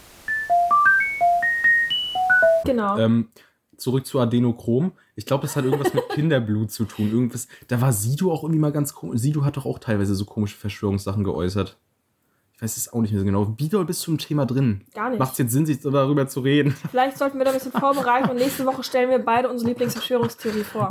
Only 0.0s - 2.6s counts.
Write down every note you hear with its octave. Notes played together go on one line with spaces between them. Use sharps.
A6
F5
D6
G6
C#7
F5
A#6
A#6
F#7
F#5
F#6
E5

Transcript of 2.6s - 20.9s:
Genau. Ähm, zurück zu Adenochrom. Ich glaube, das hat irgendwas mit Kinderblut zu tun. Irgendwas. Da war Sido auch irgendwie mal ganz komisch. Sido hat doch auch teilweise so komische Verschwörungssachen geäußert. Ich weiß es auch nicht mehr so genau. Wie doll bist du im Thema drin? Gar nicht. Macht es jetzt Sinn, sich darüber zu reden? vielleicht sollten wir da ein bisschen vorbereiten und nächste Woche stellen wir beide unsere Lieblingsverschwörungstheorie vor.